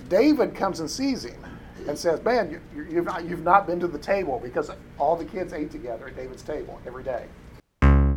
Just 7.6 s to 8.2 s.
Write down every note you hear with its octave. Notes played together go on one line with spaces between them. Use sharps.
C#2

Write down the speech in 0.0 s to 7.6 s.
David comes and sees him and says, Man, you, you've, not, you've not been to the table because all the kids ate together at David's table every day.